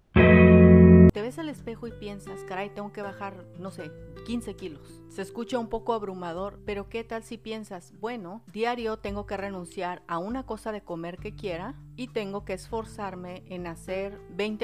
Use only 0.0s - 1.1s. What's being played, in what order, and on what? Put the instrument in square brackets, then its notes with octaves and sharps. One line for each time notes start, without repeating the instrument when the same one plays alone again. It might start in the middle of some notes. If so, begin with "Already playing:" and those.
[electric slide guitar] F2 F#3 A3 B4 D#5